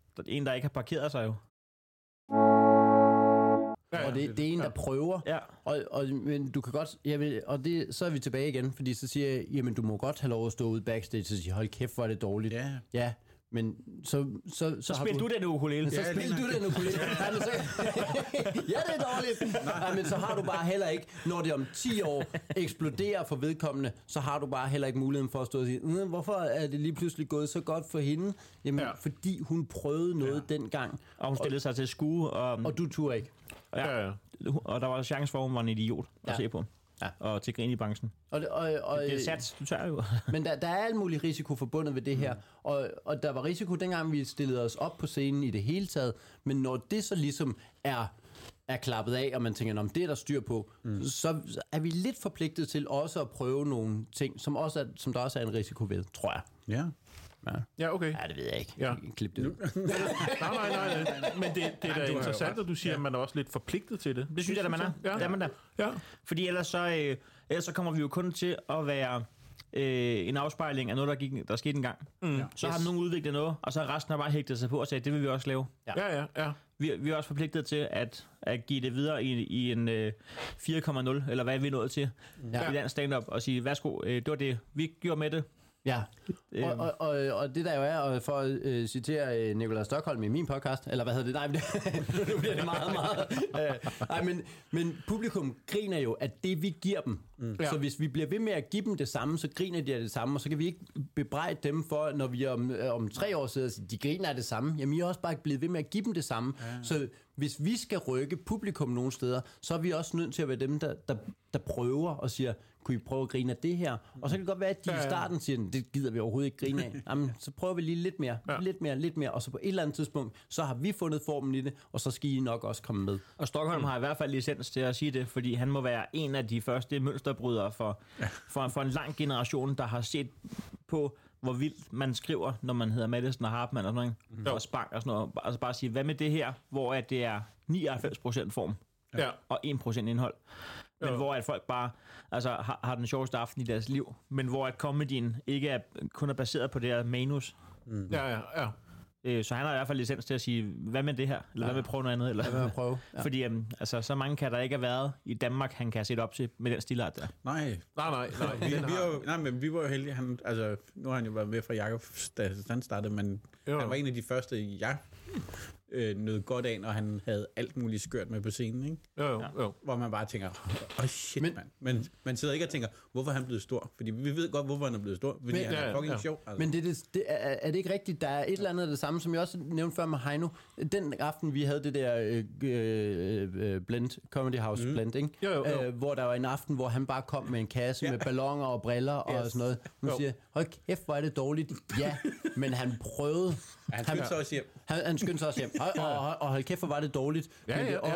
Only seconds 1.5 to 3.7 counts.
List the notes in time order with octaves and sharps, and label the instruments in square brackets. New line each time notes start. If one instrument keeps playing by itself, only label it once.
[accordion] A2 A3 C#4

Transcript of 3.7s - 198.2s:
Ja, og det, det er en, der prøver. Ja. Og, og, men du kan godt, jeg vil, og det, så er vi tilbage igen, fordi så siger jeg, jamen du må godt have lov at stå ude backstage og sige, hold kæft, hvor er det dårligt. Ja. ja men så, så, Så har spil du den ukulele. så Ja, spil du den ukulele. Nej, men så, ja, det er dårligt. Nej, men så har du bare heller ikke, når det om 10 år eksploderer for vedkommende, så har du bare heller ikke muligheden for at stå og sige, "Mm, hvorfor er det lige pludselig gået så godt for hende? Jamen, Ja. ja. fordi hun prøvede noget ja. dengang, Og hun stillede sig til skue, og, og du turde ikke. Ja, ja. og der var chance for, at hun var en idiot at Ja. se på. Ja. Og til grin i branchen. Og, og, og, Det er sats, du tager jo. Men der, der er al mulig risiko forbundet ved det her. Og, og der var risiko dengang, vi stillede os op på scenen i det hele taget. Men når det så ligesom er, er klappet af, og man tænker, om det er der styr på, mm. så er vi lidt forpligtet til også at prøve nogle ting, som, også er, som der også er en risiko ved, tror jeg. Ja. Ja, Ja, okay. ja det ved jeg ikke. Ja. Klip det ud. Nej, nej, nej. nej. Men det, det er da har interessant, at du siger, at man er også lidt forpligtet til det. Det synes jeg, at man er. Ja. Det er man da. Ja. Fordi ellers så, øh, ellers så kommer vi jo kun til at være øh, en afspejling af noget, der, gik, der skete engang. Mm. Så har Yes. nogen udviklet noget, og så har resten har bare hægtet sig på og sagt, det vil vi også lave. Ja, ja, ja. Vi, vi er også forpligtet til at, at give det videre i, i en øh, 4,0, eller hvad er vi nået til Ja. ja. i dansk stand-up, og sige, værsgo, øh, det var det, vi gjorde med det. Ja, Øhm. og, og, og, og det der jo er, og for at øh, citere øh, Nikolaj Stockholm i min podcast, eller hvad hedder det? Nej, men det, nu bliver det meget, meget... Øh, nej, men, men publikum griner jo, at det vi giver dem. Mm. Ja. Så hvis vi bliver ved med at give dem det samme, så griner de af det samme, og så kan vi ikke bebrejde dem for, når vi om, øh, om tre år sidder og siger, de griner af det samme. Jamen, I er også bare blevet ved med at give dem det samme. Ja. Så hvis vi skal rykke publikum nogle steder, så er vi også nødt til at være dem, der, der, der prøver og siger, kunne I prøve at grine af det her? Og så kan det godt være, at de Ja, i ja. starten siger, det gider vi overhovedet ikke grine af. Jamen, så prøver vi lige lidt mere, Ja. lidt mere, lidt mere, og så på et eller andet tidspunkt, så har vi fundet formen i det, og så skal I nok også komme med. Og Stockholm mm. har i hvert fald licens til at sige det, fordi han må være en af de første mønsterbrydere for, for, for en lang generation, der har set på, hvor vildt man skriver, når man hedder Madison og Hartmann og sådan noget, Jo. og Spang og sådan noget. Altså bare sige, hvad med det her, hvor at det er 99% form Ja. og 1% indhold. Men Jo. hvor at folk bare altså, har, har den sjoveste aften i deres liv, men hvor at comedien ikke er, kun er baseret på det her manus. Ja, ja, ja. Øh, Så han har i hvert fald licens til at sige, hvad med det her? Eller hvad med at prøve noget andet? Eller, Hvad med at prøve? Ja. Fordi um, altså, så mange kan der ikke have været i Danmark, han kan sætte op til med den stilart der. Nej, Nej, nej, nej. vi, vi, var, jo- nej, men vi var jo heldige. Han, altså, nu har han jo været med fra Jakob, da han startede, men jo. han var en af de første, jeg øh, nød godt af, når han havde alt muligt skørt med på scenen, ikke? Jo, jo, jo. Hvor man bare tænker, åh shit, men, mand. Men man sidder ikke og tænker, hvorfor er han blevet stor? Fordi vi ved godt, hvorfor han er blevet stor. Fordi Men- han Ja, er fucking ja. sjov. Altså. Men det, det, det, er, er det ikke rigtigt? Der er et eller andet af det samme, som jeg også nævnte før med Heino. Den aften, vi havde det der øh, øh, øh, blend, Comedy House mm. blend, ikke? Jo, jo, jo. Øh, hvor der var en aften, hvor han bare kom med en kasse ja. med ballonger og briller og Yes. sådan noget. Jo. siger hold kæft, hvor er det dårligt. Ja, men han prøvede. Han skyndte sig også hjem. Han, han skyndte sig også hjem. Og, og, og, og hold kæft, hvor var det dårligt. Ja, Men det er ja, ja.